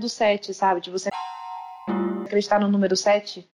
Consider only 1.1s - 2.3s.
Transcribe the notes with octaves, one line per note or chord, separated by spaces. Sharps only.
F#5 G5 A5 A#5 C6
G3 A3 E4 F4 G4